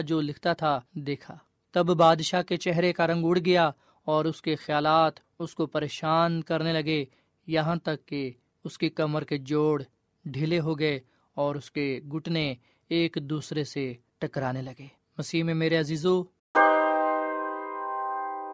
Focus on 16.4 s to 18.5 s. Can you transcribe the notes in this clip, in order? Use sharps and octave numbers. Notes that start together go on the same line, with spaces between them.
D#4 G4 B4 C5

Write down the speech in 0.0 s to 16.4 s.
جو لکھتا تھا دیکھا۔ تب بادشاہ کے چہرے کا رنگ اڑ گیا اور اس کے خیالات اس کو پریشان کرنے لگے۔ یہاں تک کہ اس کی کمر کے جوڑ ڈھیلے ہو گئے اور اس کے گٹنے ایک دوسرے سے ٹکرانے لگے۔ مسیح میں میرے عزیزو،